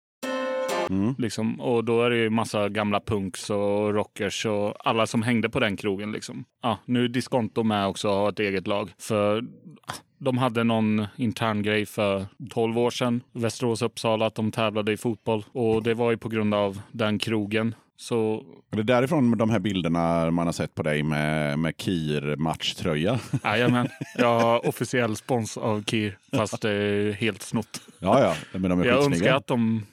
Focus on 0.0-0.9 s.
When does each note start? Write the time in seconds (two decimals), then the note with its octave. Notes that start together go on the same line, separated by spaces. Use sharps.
0.23 C4 D4 C5 F#5
0.69 F3 G3 G#3 D4 F4 G4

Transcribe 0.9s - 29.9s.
Liksom. Och då är det ju massa gamla punks och rockers och alla som hängde på den krogen. Liksom. Ja, nu är Disconto med också och har ett eget lag. För ah, de hade någon intern grej för 12 år sedan. Västerås-Uppsala, att de tävlade i fotboll. Och det var ju på grund av den krogen. Så Är det därifrån de här bilderna man har sett på dig med, med Kir matchtröja? jajamän, jag har officiell spons av Kir. Fast det är helt snott. ja, ja, men de är Jag önskar att de...